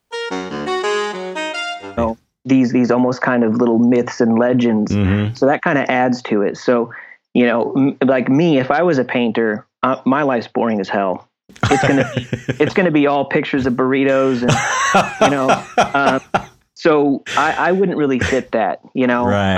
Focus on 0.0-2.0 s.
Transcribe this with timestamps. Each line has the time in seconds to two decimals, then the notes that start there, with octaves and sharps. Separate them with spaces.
0.12 A#4
0.30 F#2
0.50 D2
0.66 F#4
0.82 G#3
1.13 F#3
1.36 D#4
1.53 F5
1.81 G2